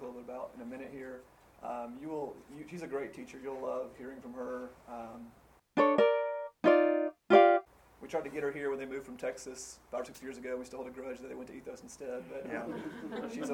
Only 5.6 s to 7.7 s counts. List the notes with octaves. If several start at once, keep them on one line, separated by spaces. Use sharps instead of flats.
D4 A4 C#5
A#4 D5
D#4 F4 D5
F4 G4 D5 F5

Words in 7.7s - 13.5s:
we tried to get her here when they moved from Texas five or six years ago. We still hold a grudge that they went to Ethos instead, but um, she's a,